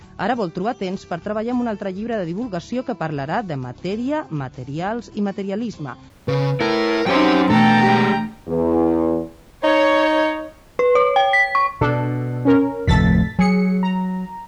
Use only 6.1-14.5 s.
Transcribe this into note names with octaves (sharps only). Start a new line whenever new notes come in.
C#3 B4
E4 A4 A#4
F#2 C4 C#4 D#4 G4 G5
B2 E3 A3 D4 A4 G5 A#5
G#3 G4
E2
D#4 C#5
B4
C#5
G5
B6
C#6
B2 D4 A4
C#4 A#4
F1 D2 A2 A4 A6 B6
F#3 G#4 C#7
A#5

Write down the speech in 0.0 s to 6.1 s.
Ara vol trobar temps per treballar en un altre llibre de divulgació que parlarà de matèria, materials i materialisme,